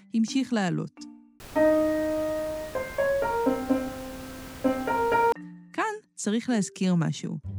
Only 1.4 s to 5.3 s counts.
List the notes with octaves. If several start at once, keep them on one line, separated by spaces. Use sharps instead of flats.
D#4
C5
C#5
A#4
C4
C4
C4
A#4
A#4